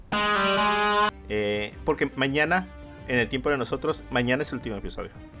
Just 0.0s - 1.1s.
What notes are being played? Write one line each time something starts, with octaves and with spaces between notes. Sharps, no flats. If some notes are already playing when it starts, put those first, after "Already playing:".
G#3
G3
G#3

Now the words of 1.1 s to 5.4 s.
eh, porque mañana, en el tiempo de nosotros, mañana es el último episodio.